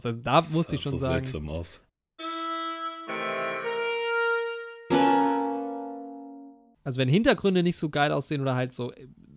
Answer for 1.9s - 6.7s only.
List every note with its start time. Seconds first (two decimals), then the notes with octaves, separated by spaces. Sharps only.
2.19 E4
3.08 C3 D#3 E3 A3
3.65 A#4
4.90 A#3 C#4 A4 B4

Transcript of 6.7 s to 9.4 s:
also wenn Hintergründe nicht so geil aussehen oder halt so äh,